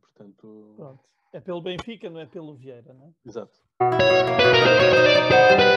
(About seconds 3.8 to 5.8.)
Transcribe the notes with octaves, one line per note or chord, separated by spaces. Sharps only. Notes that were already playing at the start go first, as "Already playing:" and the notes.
Already playing: B2 B3
E4
C#5
B2
A#3
B4
B2
A#4
D#4 C5
B2 C#5
D#4 C5
D5
D#4
B3 C5
G3
B4